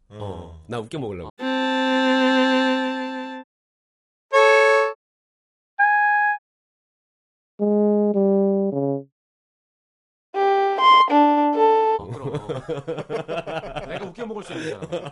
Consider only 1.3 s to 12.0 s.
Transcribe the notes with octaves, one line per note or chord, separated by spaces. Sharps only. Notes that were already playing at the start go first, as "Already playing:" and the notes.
C4 A5
A4 C#5
G#5
G#3
G3
C#3
G4
C6
D4
A4